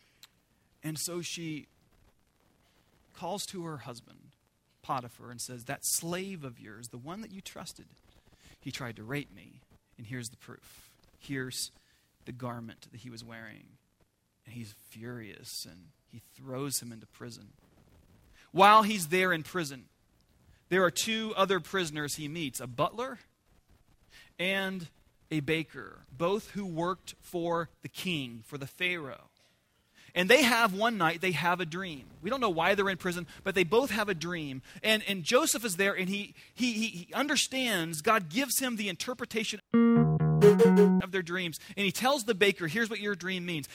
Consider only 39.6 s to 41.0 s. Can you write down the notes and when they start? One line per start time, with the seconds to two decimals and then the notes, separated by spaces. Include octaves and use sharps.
39.74 A#3
39.96 D#2
40.20 D#2
40.42 F#3 G#4
40.59 A#4
40.65 F#3
40.77 G#4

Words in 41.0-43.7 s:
of their dreams. And he tells the baker, here's what your dream means.